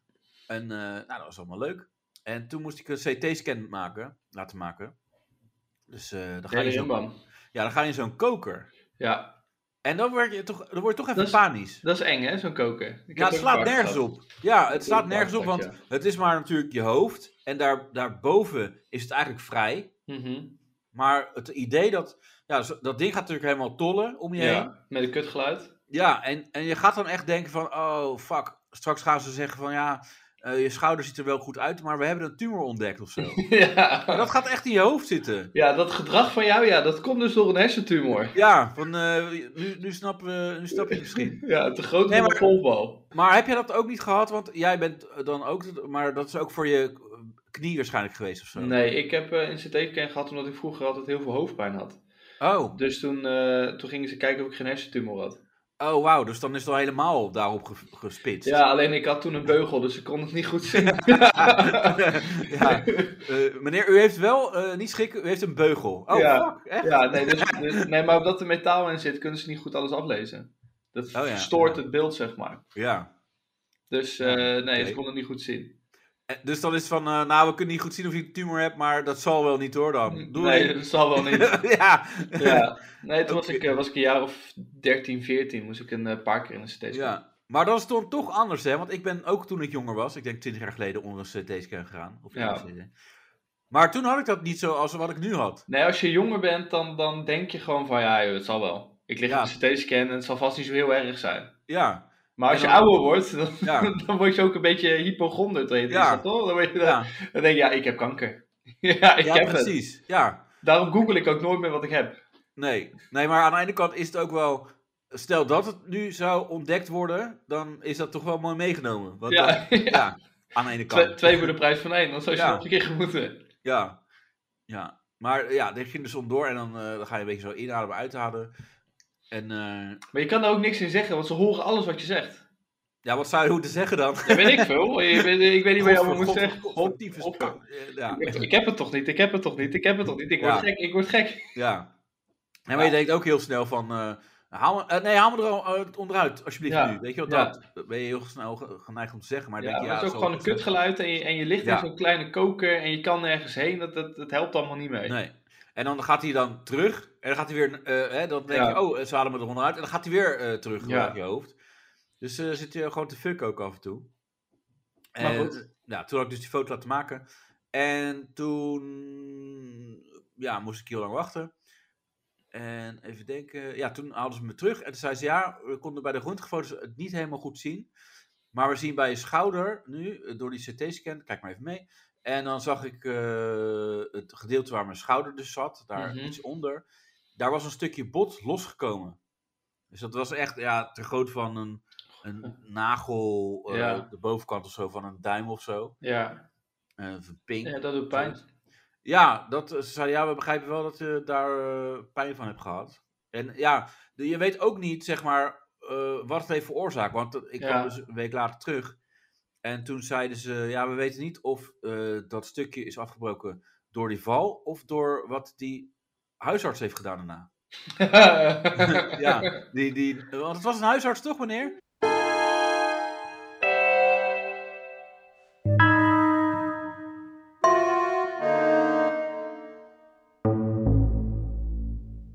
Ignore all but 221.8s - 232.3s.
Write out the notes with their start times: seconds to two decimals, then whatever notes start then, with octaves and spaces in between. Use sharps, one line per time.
222.03 D#4 F4 A4 G#5
223.63 G3 C5 E5 F#5
225.66 G#2 D5
225.80 D#4 B5 E6 G#6
227.64 F4 F#4 E5 C6
228.40 D3 A#3 D#4
230.45 A2
230.86 A1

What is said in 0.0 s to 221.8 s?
En nou, dat was allemaal leuk. En toen moest ik een CT-scan maken, laten maken. Dus eh, dan, ga je ja, dan ga je in zo'n koker. Ja. En dan word je toch, dan word je toch even Dat is- panisch. Dat is eng, hè, zo'n koken. Ik Ja, het slaat nergens gehad. op. Ja, het slaat nergens op, want het is maar natuurlijk je hoofd. En daar, daarboven is het eigenlijk vrij. Mhm. Maar het idee dat, ja, dat ding gaat natuurlijk helemaal tollen om je heen. Ja, met een kutgeluid. Ja, en, en je gaat dan echt denken van, oh fuck, straks gaan ze zeggen van ja, eh, je schouder ziet er wel goed uit, maar we hebben een tumor ontdekt of zo. ja. Maar dat gaat echt in je hoofd zitten. ja, dat gedrag van jou, ja, dat komt dus door een hersentumor. Ja, van eh, nu, nu, snappen we, nu snap je misschien. Ja, te groot Nee, voor maar- een golfbal. Maar heb je dat ook niet gehad? Want jij bent eh, dan ook, maar dat is ook voor je knie waarschijnlijk geweest of zo. Nee, ik heb een CT-scan gehad omdat ik vroeger altijd heel veel hoofdpijn had. Oh, Dus toen, toen gingen ze kijken of ik geen hersentumor had. Oh wauw, dus dan is het al helemaal daarop ge- gespitst. Ja, alleen ik had toen een beugel, dus ik kon het niet goed zien. ja. Eh, meneer, u heeft wel, eh, niet schrikken, u heeft een beugel. Oh, Ja. fuck, echt? ja, nee, dus, dus- nee, maar omdat er metaal in zit, kunnen ze niet goed alles aflezen. Dat Oh ja, verstoort ja. het beeld, zeg maar. Ja. Dus eh, nee, ze konden het niet goed zien. Eh, Dus dan is van, eh, nou, we kunnen niet goed zien of je een tumor hebt, maar dat zal wel niet hoor dan. Nee, dat zal wel niet. ja. ja. Nee, toen was ik, eh, was ik een jaar of 13, 14, moest ik een paar keer in een CT-scan. ja. Maar dat is dan toch anders, hè? Want ik ben ook toen ik jonger was, ik denk 20 jaar geleden, onder een CT-scan gegaan. Of Ja. Maar toen had ik dat niet zo als wat ik nu had. Nee, als je jonger bent, dan, dan denk je gewoon van, ja, joh, het zal wel. Ik lig Ja. op een CT-scan en het zal vast niet zo heel erg zijn. Ja. Maar als je dan- ouder wordt, dan, Ja. dan word je ook een beetje hypochonder. Dan, Ja. toch? dan, je, dan denk je, ja, ik heb kanker. ja, ik ja heb het. precies. Ja. Daarom google ik ook nooit meer wat ik heb. Nee. nee, maar aan de ene kant is het ook wel... Stel dat het nu zou ontdekt worden, dan is dat toch wel mooi meegenomen. Want dan- Ja, ja. aan de ene kant. twee, twee voor de prijs van één. Dan zou je nog een keer moeten. Ja, ja. Maar ja, dit ging dus om door en dan, eh, dan ga je een beetje zo inademen, uitademen. En eh, Maar je kan daar ook niks in zeggen, want ze horen alles wat je zegt. ja, wat zou je moeten zeggen dan? Dat weet ik veel. Je weet- ik weet niet wat je allemaal moet God- zeggen. God- Ja, Ik heb- Ik heb het toch niet, ik heb het toch niet, ik heb het toch niet. Ik word Ja. gek, ik word gek. ja. En maar je denkt ook heel snel van, eh, haal me, eh, nee, haal me er al onderuit, alsjeblieft Ja. nu. Weet je wat Ja. dat? Dat ben je heel snel ge- geneigd om te zeggen, maar Ja, denk je, ja, het is ook gewoon een kutgeluid en je, en je ligt in zo'n kleine koker en je kan nergens heen. Dat, dat, dat helpt allemaal niet mee. Nee. En dan gaat hij dan terug. En dan gaat hij weer. eh, hè, dan denk Ja. je, oh, ze halen me er onderuit. En dan gaat hij weer eh, terug Ja. naar je hoofd. Dus eh zit je gewoon te fuck ook af en toe. Maar En goed. ja, toen had ik dus die foto laten maken. En toen ja, moest ik heel lang wachten. En even denken. Ja, toen haalden ze me terug. En toen zei ze, ja, we konden bij de röntgenfoto's het niet helemaal goed zien. Maar we zien bij je schouder nu, eh, door die CT-scan, kijk maar even mee. En dan zag ik eh, het gedeelte waar mijn schouder dus zat, daar Mhm. iets onder. Daar was een stukje bot losgekomen. Dus dat was echt ja, ter grootte van een, een nagel, Ja. de bovenkant of zo, van een duim of zo. Ja. Of een pink. ja, dat doet pijn. Ja, dat, ze ja, we begrijpen wel dat je daar pijn van hebt gehad. En ja, je weet ook niet, zeg maar, eh, wat het heeft veroorzaakt. Want ik Ja. kwam dus een week later terug. En toen zeiden ze, ja, we weten niet of eh, dat stukje is afgebroken door die val... of door wat die huisarts heeft gedaan daarna. ja, die, die, want het was een huisarts toch, meneer?